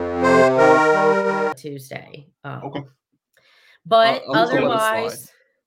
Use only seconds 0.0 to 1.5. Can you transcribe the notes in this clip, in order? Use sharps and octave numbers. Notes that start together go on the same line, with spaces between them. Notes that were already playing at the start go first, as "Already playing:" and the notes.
Already playing: F2
C3 C5
D#3 A#4
G3
D#3